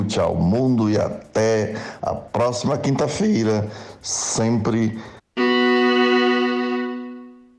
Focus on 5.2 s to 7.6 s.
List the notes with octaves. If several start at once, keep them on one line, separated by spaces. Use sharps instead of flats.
B3 F#4